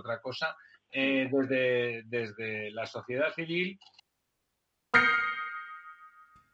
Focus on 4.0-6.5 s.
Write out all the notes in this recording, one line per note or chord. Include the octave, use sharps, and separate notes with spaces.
D#6 F6 G6 A#6 C7 C#7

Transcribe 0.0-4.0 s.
otra cosa, eh, desde, desde la sociedad civil